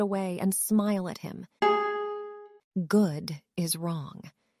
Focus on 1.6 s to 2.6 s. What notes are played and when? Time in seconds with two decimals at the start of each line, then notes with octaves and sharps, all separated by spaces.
1.62 G#4